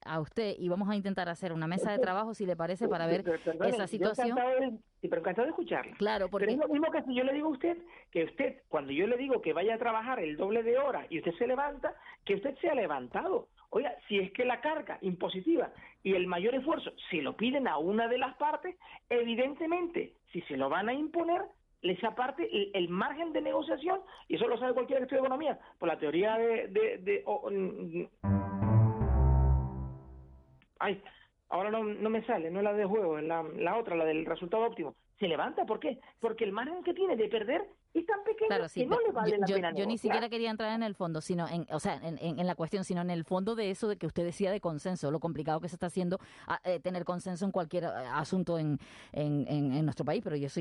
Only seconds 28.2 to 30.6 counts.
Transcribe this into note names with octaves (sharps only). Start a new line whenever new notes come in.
G2 G3
A2 A3
C2 C3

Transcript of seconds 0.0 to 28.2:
a usted y vamos a intentar hacer una mesa de trabajo, si le parece, para ver esa situación. sí, pero encantado de escucharla. Claro, porque... Pero es lo mismo que si yo le digo a usted, que usted, cuando yo le digo que vaya a trabajar el doble de horas y usted se levanta, que usted se ha levantado Oiga, si es que la carga impositiva y el mayor esfuerzo se lo piden a una de las partes, evidentemente, si se lo van a imponer, esa parte, el, margen de negociación, y eso lo sabe cualquiera que estudie economía, por la teoría de... de, mm,